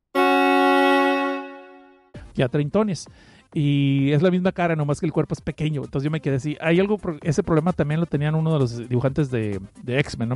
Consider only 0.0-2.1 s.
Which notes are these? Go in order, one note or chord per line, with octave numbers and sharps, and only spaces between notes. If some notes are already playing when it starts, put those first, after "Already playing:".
C#4 F#4